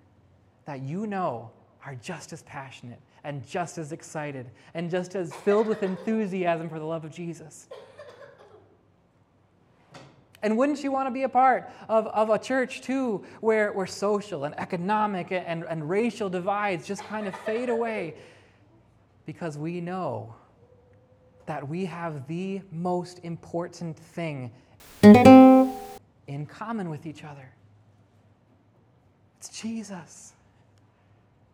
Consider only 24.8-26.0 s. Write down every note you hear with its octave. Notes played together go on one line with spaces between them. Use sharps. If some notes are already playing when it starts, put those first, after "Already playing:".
G#3
B3
C4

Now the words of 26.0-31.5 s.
in common with each other it's Jesus.